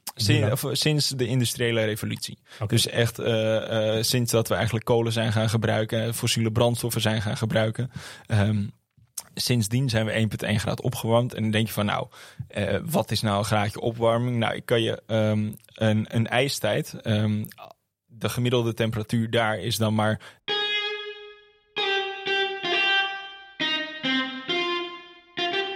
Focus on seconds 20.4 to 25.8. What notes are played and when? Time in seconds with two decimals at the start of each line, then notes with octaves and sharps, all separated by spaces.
20.49 G#4
21.78 G#4
21.83 G4
22.27 G4
22.65 F4
22.72 G4
23.61 D#4
24.05 C4
24.49 F4
25.39 F4
25.53 G4